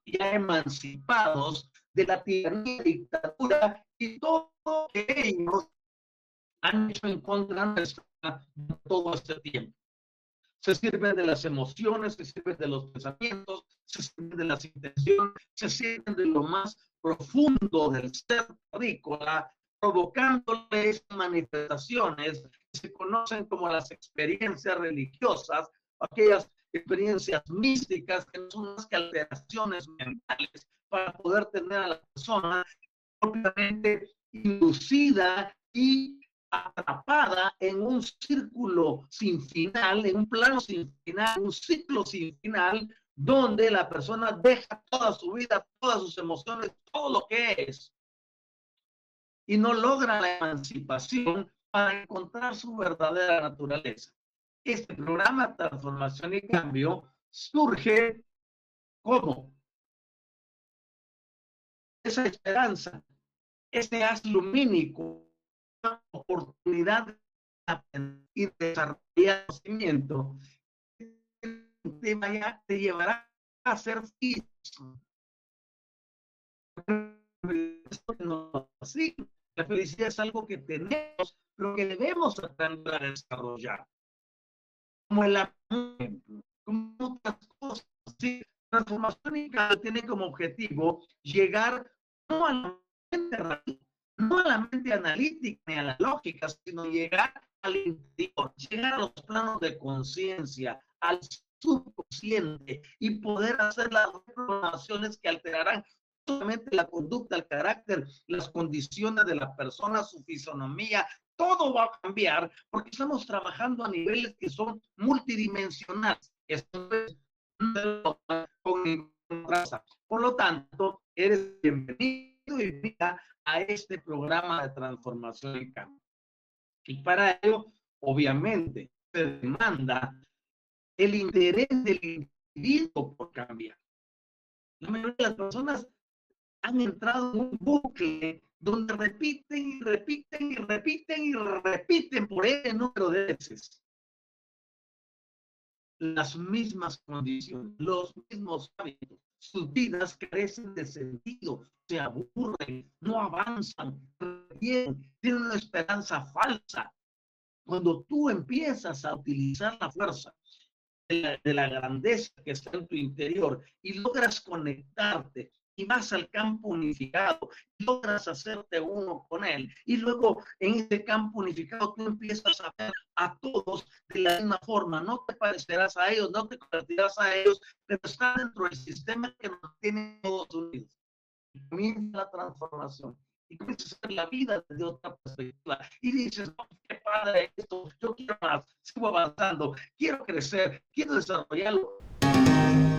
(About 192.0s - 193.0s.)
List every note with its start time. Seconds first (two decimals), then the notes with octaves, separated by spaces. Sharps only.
192.22 C#3
192.34 C3
192.46 D#3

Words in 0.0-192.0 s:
ya emancipados de la tiranía y dictadura y todo lo que ellos han hecho en contra nuestra todo este tiempo se sirven de las emociones, se sirven de los pensamientos, se sirven de las intenciones, se sirven de lo más profundo del ser rícola provocándoles manifestaciones que se conocen como las experiencias religiosas, aquellas experiencias místicas que no son más que alteraciones mentales para poder tener a la persona propiamente inducida y atrapada en un círculo sin final, en un plano sin final, un ciclo sin final, donde la persona deja toda su vida, todas sus emociones, todo lo que es, y no logra la emancipación para encontrar su verdadera naturaleza. Este programa Transformación y Cambio surge como esa esperanza, ese haz lumínico oportunidad de aprender y desarrollar conocimiento te, vaya, te llevará a ser feliz. Sí, la felicidad es algo que tenemos, pero que debemos aprender a desarrollar. Como el amor, como otras cosas. ¿sí? Transformación tiene como objetivo llegar no a la mente no a la mente analítica ni a la lógica, sino llegar al interior, llegar a los planos de conciencia, al subconsciente y poder hacer las programaciones que alterarán solamente la conducta, el carácter, las condiciones de la persona, su fisonomía, todo va a cambiar porque estamos trabajando a niveles que son multidimensionales. Esto es Por lo tanto, eres bienvenido y a este programa de transformación y cambio. Y para ello, obviamente, se demanda el interés del individuo por cambiar. La mayoría de las personas han entrado en un bucle donde repiten y repiten y repiten y repiten por ese número de veces las mismas condiciones, los mismos hábitos, sus vidas carecen de sentido, se aburren, no avanzan, tienen una esperanza falsa. Cuando tú empiezas a utilizar la fuerza de la, grandeza que está en tu interior y logras conectarte y vas al campo unificado, logras hacerte uno con él. Y luego en ese campo unificado tú empiezas a ver a todos de la misma forma. No te parecerás a ellos, no te convertirás a ellos, pero está dentro del sistema que nos tiene todos unidos. Y comienza la transformación. Y comienzas a ver la vida desde otra perspectiva. Y dices, qué padre esto, yo quiero más, sigo avanzando, quiero crecer, quiero desarrollarlo.